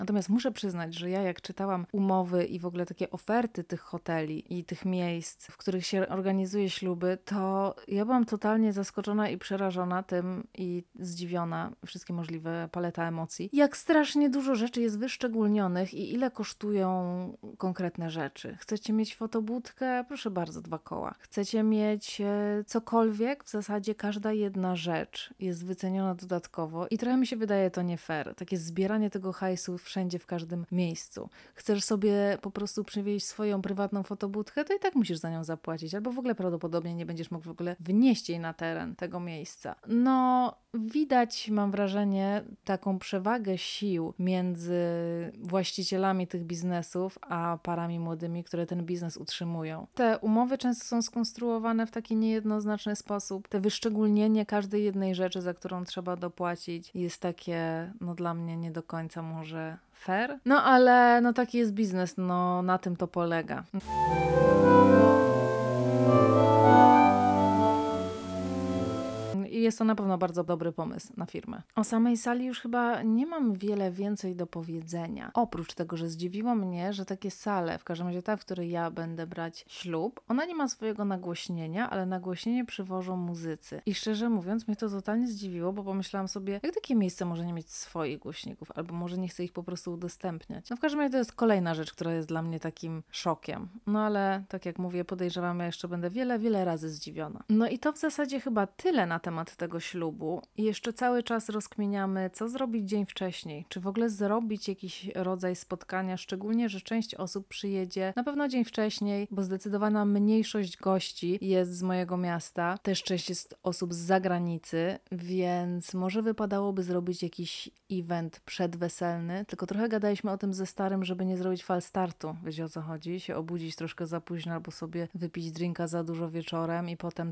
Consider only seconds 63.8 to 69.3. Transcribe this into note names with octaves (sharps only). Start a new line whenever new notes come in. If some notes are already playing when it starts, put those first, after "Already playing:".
Already playing: D2
A5
E3
G5
G2 C5
C4 B4
A3 C5
B2
B2
C4
A2 D5
D4 E5
B3 F#5
G2 G5
F#5
D4
E5
A3
E5
F#2
F#2
C4
A2 E5
A2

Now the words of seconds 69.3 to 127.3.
I jest to na pewno bardzo dobry pomysł na firmę. O samej sali już chyba nie mam wiele więcej do powiedzenia. Oprócz tego, że zdziwiło mnie, że takie sale, w każdym razie ta, w której ja będę brać ślub, ona nie ma swojego nagłośnienia, ale nagłośnienie przywożą muzycy. I szczerze mówiąc, mnie to totalnie zdziwiło, bo pomyślałam sobie, jak takie miejsce może nie mieć swoich głośników, albo może nie chce ich po prostu udostępniać. No w każdym razie to jest kolejna rzecz, która jest dla mnie takim szokiem. No ale tak jak mówię, podejrzewam, podejrzewam, ja jeszcze będę wiele, wiele razy zdziwiona. No i to w zasadzie chyba tyle na temat tego ślubu. I jeszcze cały czas rozkminiamy, co zrobić dzień wcześniej. Czy w ogóle zrobić jakiś rodzaj spotkania, szczególnie, że część osób przyjedzie na pewno dzień wcześniej, bo zdecydowana mniejszość gości jest z mojego miasta. Też część jest osób z zagranicy, więc może wypadałoby zrobić jakiś event przedweselny, tylko trochę gadaliśmy o tym ze starym, żeby nie zrobić fal startu. Wiecie o co chodzi? Się obudzić troszkę za późno albo sobie wypić wypić drinka za dużo wieczorem i potem